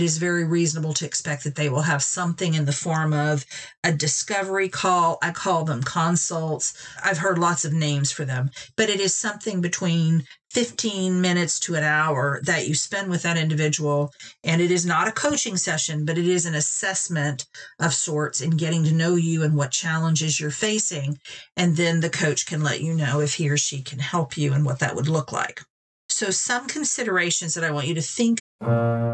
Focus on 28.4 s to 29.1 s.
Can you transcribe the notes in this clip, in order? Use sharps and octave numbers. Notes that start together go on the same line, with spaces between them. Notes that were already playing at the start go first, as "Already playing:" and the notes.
A#2